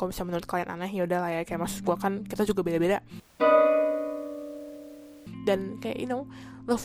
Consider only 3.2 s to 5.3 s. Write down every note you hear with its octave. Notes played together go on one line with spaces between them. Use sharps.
C#4 D4 B4 D#5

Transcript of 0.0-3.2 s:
kalau misalnya menurut kalian aneh ya udah lah ya kayak maksud gue kan kita juga beda-beda.